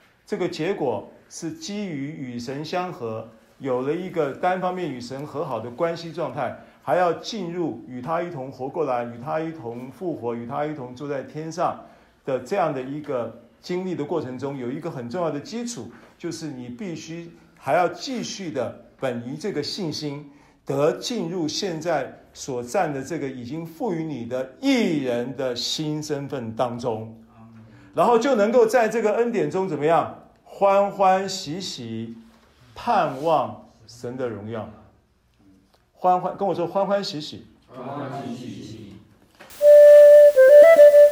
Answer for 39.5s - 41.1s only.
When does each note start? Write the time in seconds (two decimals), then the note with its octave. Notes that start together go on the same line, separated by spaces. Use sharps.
39.62 D5
40.36 C5
40.49 D5
40.63 E5
40.77 D5
40.92 D5